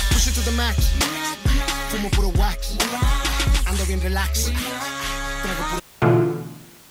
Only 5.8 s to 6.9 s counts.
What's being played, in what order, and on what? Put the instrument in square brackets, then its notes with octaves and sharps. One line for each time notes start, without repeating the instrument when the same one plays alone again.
[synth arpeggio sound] B2 D3 E3 A3 F4